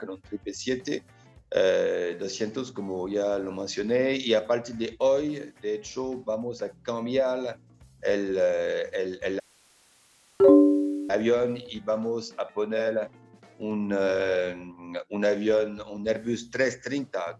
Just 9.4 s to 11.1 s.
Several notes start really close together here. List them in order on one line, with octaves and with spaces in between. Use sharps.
G4 C#5 D4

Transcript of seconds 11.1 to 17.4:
avión y vamos a poner un, eh, un, avión, un Airbus 330